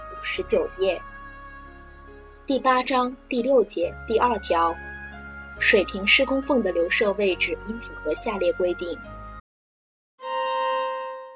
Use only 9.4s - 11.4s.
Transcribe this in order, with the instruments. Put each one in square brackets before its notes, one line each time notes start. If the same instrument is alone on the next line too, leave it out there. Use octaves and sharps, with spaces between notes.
[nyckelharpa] C5 A#5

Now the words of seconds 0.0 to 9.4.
十九页，第八章第六节第二条，水平施工缝的留设位置应符合下列规定：